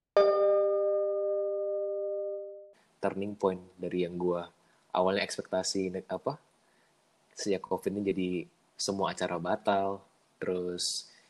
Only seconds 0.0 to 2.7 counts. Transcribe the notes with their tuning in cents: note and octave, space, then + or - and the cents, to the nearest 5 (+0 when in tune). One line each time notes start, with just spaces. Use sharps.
G4 +15 D#5 -45